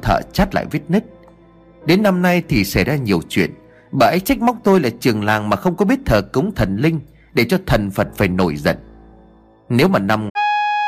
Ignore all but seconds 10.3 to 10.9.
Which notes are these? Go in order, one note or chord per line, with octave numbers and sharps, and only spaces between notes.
G#5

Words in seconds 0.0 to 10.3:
thợ chát lại vết nứt. Đến năm nay thì xảy ra nhiều chuyện. Bà ấy trách móc tôi là trường làng mà không có biết thờ cúng thần linh, Để cho thần Phật phải nổi giận. Nếu mà năm